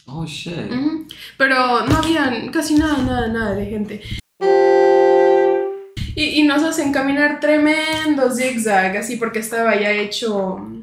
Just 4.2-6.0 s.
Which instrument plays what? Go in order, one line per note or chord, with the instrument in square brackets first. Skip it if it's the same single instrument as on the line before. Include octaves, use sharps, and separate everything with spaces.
[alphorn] F3 [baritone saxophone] G4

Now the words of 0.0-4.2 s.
Oh, shit. Ujú. Pero no había casi nada, nada, nada de gente.